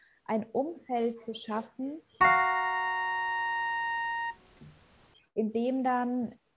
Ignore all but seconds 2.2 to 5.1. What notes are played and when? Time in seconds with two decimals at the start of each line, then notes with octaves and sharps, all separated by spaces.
2.21 F#4 F5 A#5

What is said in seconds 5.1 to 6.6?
in dem dann